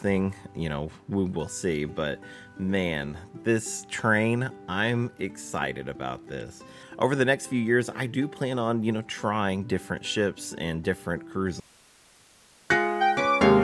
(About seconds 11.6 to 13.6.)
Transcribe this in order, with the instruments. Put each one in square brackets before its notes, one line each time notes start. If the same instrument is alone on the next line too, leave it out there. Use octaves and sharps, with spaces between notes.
[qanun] G#3 F4 [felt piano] F#6 A#6 C#7
[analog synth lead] G5
[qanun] C#4 B4 [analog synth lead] D6
[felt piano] D#2 C3 [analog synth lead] G#3 [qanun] C#5 F5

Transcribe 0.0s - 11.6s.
thing, you know, we will see. But man, this train, I'm excited about this. Over the next few years, I do plan on, you know, trying different ships and different cruise